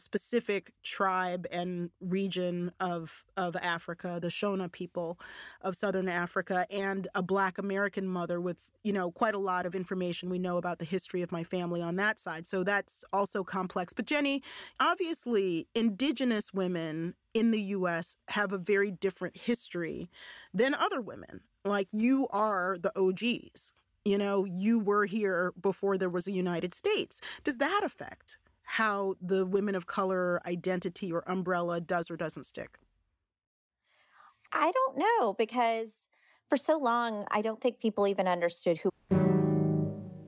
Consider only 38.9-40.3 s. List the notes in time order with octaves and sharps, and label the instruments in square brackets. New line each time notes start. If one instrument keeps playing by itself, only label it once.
[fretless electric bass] G#2 D#3 F#3 G3